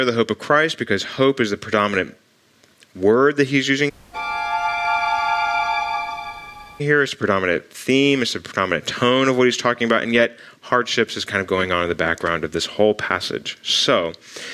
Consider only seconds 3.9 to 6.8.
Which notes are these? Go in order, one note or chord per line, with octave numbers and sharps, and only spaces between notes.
F5 G#5 A5 D6